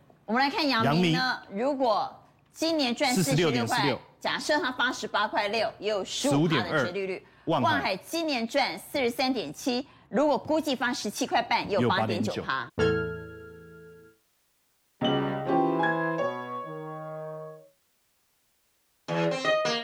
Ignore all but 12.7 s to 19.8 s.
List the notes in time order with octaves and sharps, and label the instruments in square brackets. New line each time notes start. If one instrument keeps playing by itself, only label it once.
[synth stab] E2 A2 A4 F6 G#6
[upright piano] C#2 F#7 [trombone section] B2 F#3 G3
[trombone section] E3 C5 [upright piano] F3 C#4 G4
[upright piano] G#5 G#6
[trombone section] B2 [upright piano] C#5
[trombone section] D#3
[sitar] E2
C4
D#5
A#3